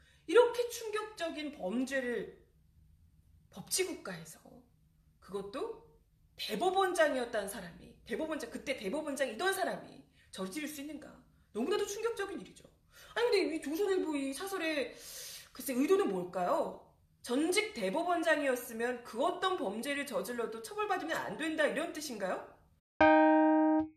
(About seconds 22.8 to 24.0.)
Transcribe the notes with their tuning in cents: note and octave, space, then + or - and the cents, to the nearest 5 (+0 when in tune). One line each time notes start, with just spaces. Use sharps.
D#4 +0 G5 +20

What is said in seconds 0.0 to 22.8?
이렇게 충격적인 범죄를 법치국가에서 그것도 대법원장이었다는 사람이 대법원장, 그때 대법원장이던 사람이 저지를 수 있는가? 너무나도 충격적인 일이죠. 아니, 근데 이 조선일보 이 사설의 글쎄 의도는 뭘까요? 전직 대법원장이었으면 그 어떤 범죄를 저질러도 처벌받으면 안 된다 이런 뜻인가요?